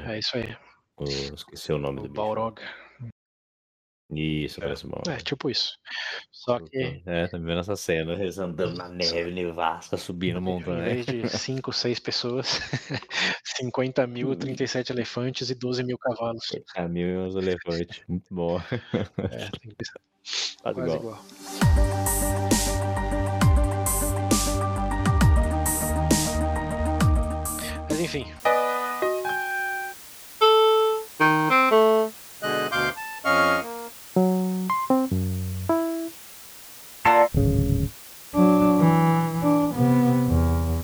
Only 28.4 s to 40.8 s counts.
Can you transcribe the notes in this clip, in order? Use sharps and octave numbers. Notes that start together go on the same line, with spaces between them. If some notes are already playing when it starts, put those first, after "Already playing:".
B3 B4 D5 D#5 G#5
F#4 D#5
G5 G#5 G6
A4
D#3
C4
A3
B2 D3 G#3 D#5 F#6
D2 B2 F5 C6 D6 G6
A5
F2 C#4 D#5 F5 C#6 F6
A#3
F#3
C6
C4
F#2
E4
D3 A#3 F4 A4 D5 F#5
D1 G#1 C#3
F#3 D4
E3
D4
C3 B3
E2